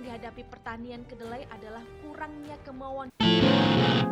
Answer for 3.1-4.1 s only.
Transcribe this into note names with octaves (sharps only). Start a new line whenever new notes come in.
F3 A3 E4 A4
A2 D#3 B3 C#4 C5
A3
C2 A#2 G#4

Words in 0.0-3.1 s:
dihadapi pertanian kedelai adalah kurangnya kemauan